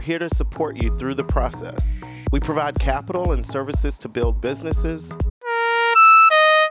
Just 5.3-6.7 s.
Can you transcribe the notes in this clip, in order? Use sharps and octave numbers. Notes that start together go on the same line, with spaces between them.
A#4
E6
D#5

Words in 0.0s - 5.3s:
here to support you through the process. We provide capital and services to build businesses.